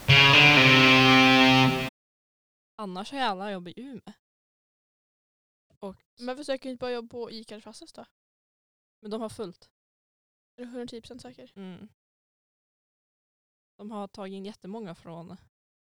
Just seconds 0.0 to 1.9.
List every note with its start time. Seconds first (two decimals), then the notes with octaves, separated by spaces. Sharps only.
0.09 C#3
0.33 D3
0.57 C3